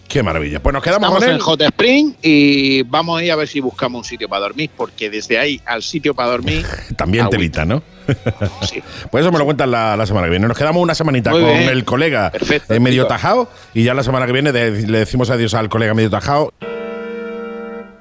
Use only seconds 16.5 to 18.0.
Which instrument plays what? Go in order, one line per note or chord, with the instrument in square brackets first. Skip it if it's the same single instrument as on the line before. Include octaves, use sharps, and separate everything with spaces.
[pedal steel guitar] G3 A3 E4 [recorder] A#4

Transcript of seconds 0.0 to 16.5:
Qué maravilla. Pues nos quedamos Estamos con él. en Hot Spring y vamos a ir a ver si buscamos un sitio para dormir, porque desde ahí al sitio para dormir, También agüita. telita, ¿no? sí. Pues eso me lo cuentas la, la semana que viene. Nos quedamos una semanita Muy con bien. el colega Perfecto, eh, medio tío. tajado y ya la semana que viene de- le decimos adiós al colega medio tajado